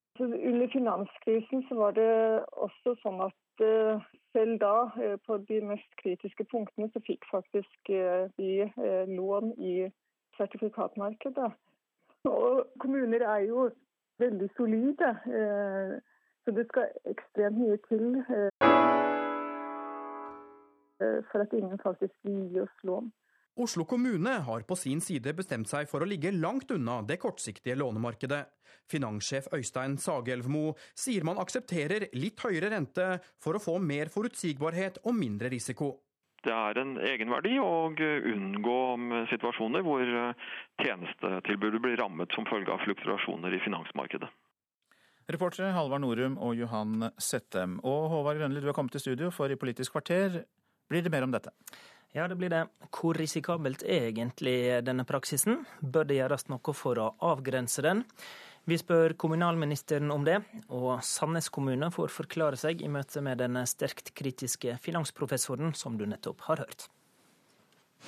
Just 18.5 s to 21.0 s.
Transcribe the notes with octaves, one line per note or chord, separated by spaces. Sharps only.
B3 D4 E4 G#4 B4 C#5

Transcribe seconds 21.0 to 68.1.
for at ingen faktisk vil gi oss lån. Oslo kommune har på sin side bestemt seg for å ligge langt unna det kortsiktige lånemarkedet. Finanssjef Øystein Sagelvmo sier man aksepterer litt høyere rente for å få mer forutsigbarhet og mindre risiko. Det er en egenverdi å unngå situasjoner hvor tjenestetilbudet blir rammet som følge av fluktuasjoner i finansmarkedet. Reportere Halvard Norum og Johan Settem. Og Håvard Grønli, du har kommet til studio, for i Politisk kvarter blir det mer om dette. Ja, det blir det. Hvor risikabelt er egentlig denne praksisen? Bør det gjøres noe for å avgrense den? Vi spør kommunalministeren om det, og Sandnes kommune får forklare seg i møte med den sterkt kritiske finansprofessoren som du nettopp har hørt.